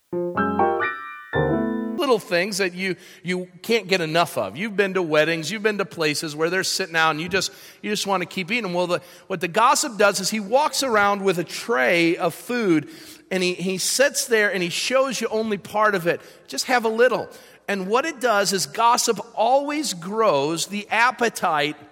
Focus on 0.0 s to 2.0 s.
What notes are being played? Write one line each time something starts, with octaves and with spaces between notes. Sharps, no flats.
F3
F#2 G#3 E6 G6
F4 G4 A#4 D#5 G5 C#6
D6 F#6 A6 A#6 D7
D#2 D3 C4 A#4 A6
A3 B3 E4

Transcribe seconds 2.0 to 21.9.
little things that you, you can't get enough of. You've been to weddings, you've been to places where they're sitting out and you just, you just want to keep eating. Well, the, what the gossip does is he walks around with a tray of food and he, he sits there and he shows you only part of it. Just have a little. And what it does is gossip always grows the appetite